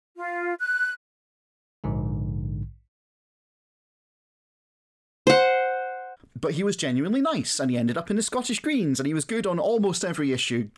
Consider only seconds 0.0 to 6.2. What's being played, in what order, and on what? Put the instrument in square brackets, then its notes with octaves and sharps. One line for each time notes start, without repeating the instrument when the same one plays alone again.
[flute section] F4
F#6
[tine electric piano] A#1 G#2 D3
[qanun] C5 F#5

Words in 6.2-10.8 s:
But he was genuinely nice, and he ended up in the Scottish Greens, and he was good on almost every issue.